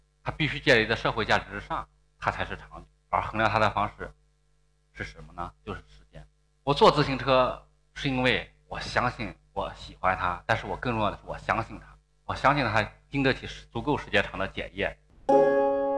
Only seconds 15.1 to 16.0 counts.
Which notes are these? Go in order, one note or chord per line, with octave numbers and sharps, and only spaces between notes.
C#4 G#4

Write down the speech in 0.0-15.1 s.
它必须建立在社会价值之上。它才是长久，而衡量它的方式是什么呢？就是时间。我坐自行车是因为我相信我喜欢它，但是我更重要的是我相信它，我相信它经得起足够时间长的检验，